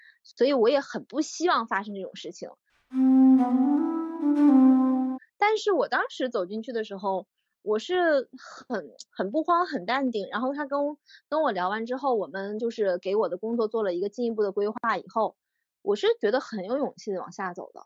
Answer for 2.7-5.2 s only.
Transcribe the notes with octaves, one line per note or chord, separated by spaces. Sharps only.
C4
B3
C4
D4
E4
D4
D4
C4